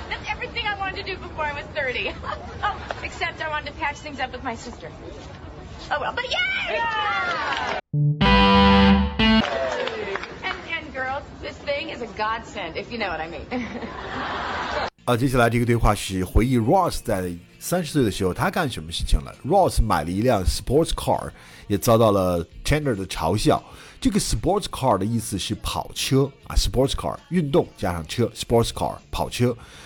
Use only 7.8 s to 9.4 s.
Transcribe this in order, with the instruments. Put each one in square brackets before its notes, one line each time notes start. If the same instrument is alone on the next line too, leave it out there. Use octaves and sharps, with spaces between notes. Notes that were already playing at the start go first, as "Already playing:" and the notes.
[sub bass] D3
[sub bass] A#1 [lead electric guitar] G3 B4
[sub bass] D2
[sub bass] G#1 [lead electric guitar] A3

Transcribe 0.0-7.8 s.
That's everything I wanted to do before I was 30. Oh, except I wanted to patch things up with my sister. Oh well, but yay!